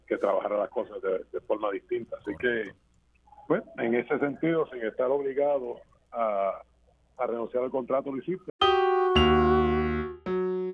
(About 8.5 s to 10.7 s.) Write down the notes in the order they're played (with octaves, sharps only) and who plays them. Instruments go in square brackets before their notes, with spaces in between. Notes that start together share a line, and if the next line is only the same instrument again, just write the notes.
[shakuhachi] F#4 [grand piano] G4 D#6 G7
[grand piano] D#2 F7
F#3